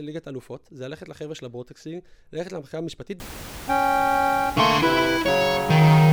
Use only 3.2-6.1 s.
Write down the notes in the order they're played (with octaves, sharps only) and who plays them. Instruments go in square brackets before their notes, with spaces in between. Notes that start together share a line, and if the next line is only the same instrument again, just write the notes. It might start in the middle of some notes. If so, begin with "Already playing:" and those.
[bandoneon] C#4 G5
[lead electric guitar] D3 C6 [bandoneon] A3 A#3 C#6
[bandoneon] C3 B4 [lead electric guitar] E4
[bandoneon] C#3 F#3 [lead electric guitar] C#5
[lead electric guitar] D#3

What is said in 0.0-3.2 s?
ליגת האלופות, זה ללכת לחבר'ה של הברודקסים, ללכת למחקר המשפטית